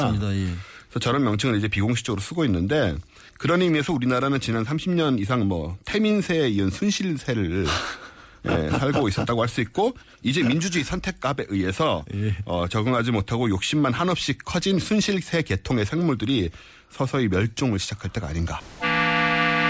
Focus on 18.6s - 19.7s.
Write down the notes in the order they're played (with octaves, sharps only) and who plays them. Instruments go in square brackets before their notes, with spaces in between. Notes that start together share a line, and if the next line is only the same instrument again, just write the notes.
[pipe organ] E3 A#3 D4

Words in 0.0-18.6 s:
그렇습니다. 예. 그래서 저런 명칭을 이제 비공식적으로 쓰고 있는데 그런 의미에서 우리나라는 지난 30년 이상 뭐 태민세에 이은 순실세를 예, 살고 있었다고 할 수 있고 이제 민주주의 선택값에 의해서 예. 어, 적응하지 못하고 욕심만 한없이 커진 순실세 계통의 생물들이 서서히 멸종을 시작할 때가 아닌가.